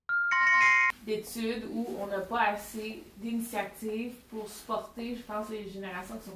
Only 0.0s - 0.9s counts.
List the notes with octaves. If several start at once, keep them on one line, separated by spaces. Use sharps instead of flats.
F6
C6 A#6 C#7
A#6 C#7
C6
C7 D#7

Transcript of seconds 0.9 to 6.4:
d'études ou on n'a pas assez d'initiatives pour supporter, je pense, les générations qui sont